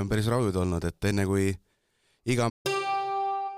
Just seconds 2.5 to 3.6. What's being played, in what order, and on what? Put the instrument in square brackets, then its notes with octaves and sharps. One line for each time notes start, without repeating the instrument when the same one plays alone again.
[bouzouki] G4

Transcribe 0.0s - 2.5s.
on päris rauid olnud, et enne kui iga